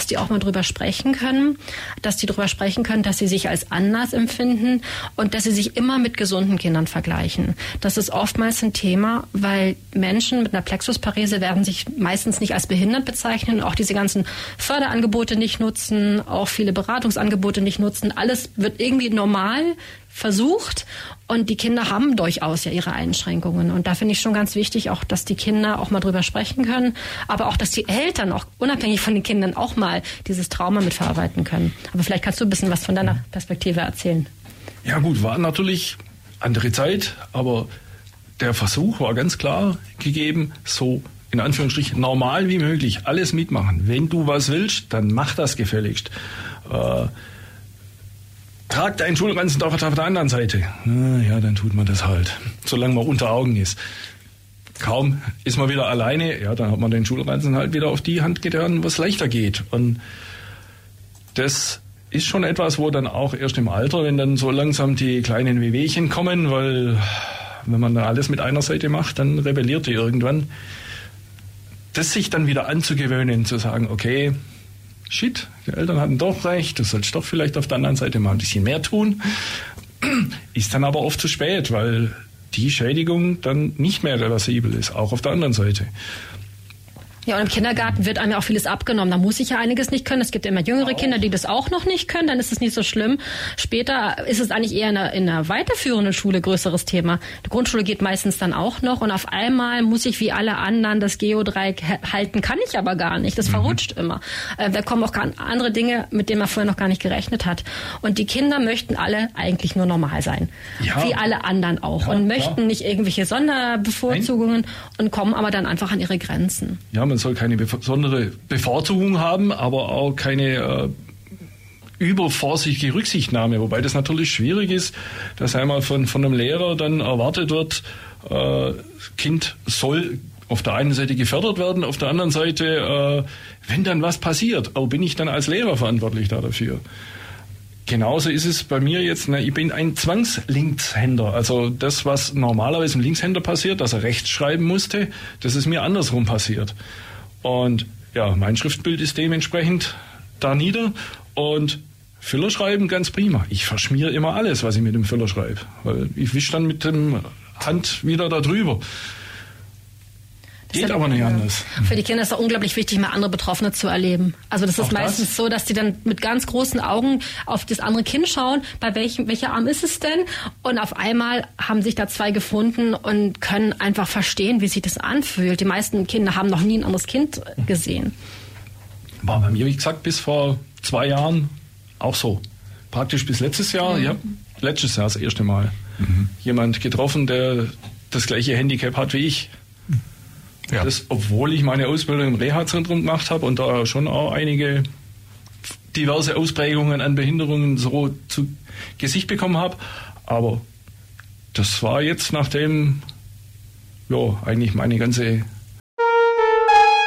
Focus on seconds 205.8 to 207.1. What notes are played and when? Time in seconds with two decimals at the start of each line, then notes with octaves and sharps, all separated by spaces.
205.99 A#4
206.38 A4
206.68 G#5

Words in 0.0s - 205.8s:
die auch mal drüber sprechen können, dass die drüber sprechen können, dass sie sich als anders empfinden und dass sie sich immer mit gesunden Kindern vergleichen. Das ist oftmals ein Thema, weil Menschen mit einer Plexusparese werden sich meistens nicht als behindert bezeichnen, auch diese ganzen Förderangebote nicht nutzen, auch viele Beratungsangebote nicht nutzen. Alles wird irgendwie normal versucht und die Kinder haben durchaus ja ihre Einschränkungen und da finde ich schon ganz wichtig auch, dass die Kinder auch mal drüber sprechen können, aber auch, dass die Eltern auch unabhängig von den Kindern auch mal dieses Trauma mitverarbeiten können. Aber vielleicht kannst du ein bisschen was von deiner Perspektive erzählen. Ja gut, war natürlich andere Zeit, aber der Versuch war ganz klar gegeben, so in Anführungsstrichen normal wie möglich alles mitmachen. Wenn du was willst, dann mach das gefälligst. Äh, trag deinen Schulranzen doch auf der anderen Seite. Na, ja, dann tut man das halt, solange man unter Augen ist. Kaum ist man wieder alleine, ja, dann hat man den Schulranzen halt wieder auf die Hand getan, was leichter geht. Und das ist schon etwas, wo dann auch erst im Alter, wenn dann so langsam die kleinen Wehwehchen kommen, weil wenn man da alles mit einer Seite macht, dann rebelliert die irgendwann das sich dann wieder anzugewöhnen, zu sagen, okay, shit, die Eltern hatten doch recht, du sollst doch vielleicht auf der anderen Seite mal ein bisschen mehr tun, ist dann aber oft zu spät, weil die Schädigung dann nicht mehr reversibel ist, auch auf der anderen Seite. Ja, und im Kindergarten wird einem ja auch vieles abgenommen. Da muss ich ja einiges nicht können. Es gibt immer jüngere Kinder, die das auch noch nicht können. Dann ist es nicht so schlimm. Später ist es eigentlich eher in einer, in einer weiterführenden Schule größeres Thema. Die Grundschule geht meistens dann auch noch. Und auf einmal muss ich wie alle anderen das Geodreieck halten. Kann ich aber gar nicht. Das mhm. verrutscht immer. Äh, da kommen auch andere Dinge, mit denen man vorher noch gar nicht gerechnet hat. Und die Kinder möchten alle eigentlich nur normal sein. Ja. Wie alle anderen auch. Ja, und möchten klar. nicht irgendwelche Sonderbevorzugungen Nein. und kommen aber dann einfach an ihre Grenzen. Ja, man soll keine besondere Bevorzugung haben, aber auch keine äh, übervorsichtige Rücksichtnahme, wobei das natürlich schwierig ist, dass einmal von, von einem Lehrer dann erwartet wird, äh, Kind soll auf der einen Seite gefördert werden, auf der anderen Seite, äh, wenn dann was passiert, oh, bin ich dann als Lehrer verantwortlich da dafür. Genauso ist es bei mir jetzt, ne, ich bin ein Zwangslinkshänder. Also das, was normalerweise einem Linkshänder passiert, dass er rechts schreiben musste, das ist mir andersrum passiert. Und ja, mein Schriftbild ist dementsprechend da nieder und Füller schreiben ganz prima. Ich verschmiere immer alles, was ich mit dem Füller schreibe, weil ich wische dann mit dem Hand wieder da drüber. Geht aber nicht anders. Für die Kinder ist es unglaublich wichtig, mal andere Betroffene zu erleben. Also das ist Auch meistens das? so, dass die dann mit ganz großen Augen auf das andere Kind schauen, bei welchem, welcher Arm ist es denn? Und auf einmal haben sich da zwei gefunden und können einfach verstehen, wie sich das anfühlt. Die meisten Kinder haben noch nie ein anderes Kind gesehen. War bei mir, wie gesagt, bis vor zwei Jahren auch so. Praktisch bis letztes Jahr, mhm. ja, letztes Jahr das erste Mal. Mhm. Jemand getroffen, der das gleiche Handicap hat wie ich. Ja. Das, obwohl ich meine Ausbildung im Reha-Zentrum gemacht habe und da schon auch einige diverse Ausprägungen an Behinderungen so zu Gesicht bekommen habe. Aber das war jetzt, nachdem ja, eigentlich meine ganze